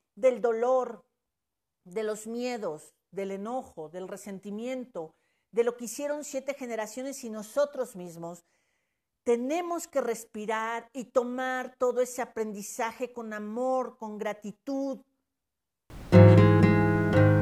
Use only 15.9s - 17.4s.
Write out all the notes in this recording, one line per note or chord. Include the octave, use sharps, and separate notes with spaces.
G#2 E3 F#3
G#3
G#3
G#2 D#3